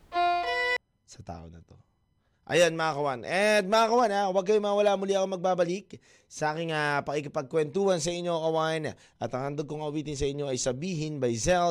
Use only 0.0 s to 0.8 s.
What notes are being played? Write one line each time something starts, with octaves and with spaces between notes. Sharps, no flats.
F4
B4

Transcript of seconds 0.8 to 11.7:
sa tao na to. Ayan mga kawan. And mga kawan ha, huwag kayo mawala muli ako magbabalik sa aking uh, pakikipagkwentuhan sa inyo kawan. At ang handog kong awitin sa inyo ay Sabihin by Zell.